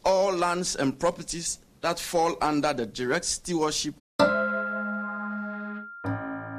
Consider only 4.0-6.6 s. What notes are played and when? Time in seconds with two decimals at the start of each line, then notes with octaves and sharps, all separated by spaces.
4.20 G#3 D4 C5 E5 F6
6.04 A1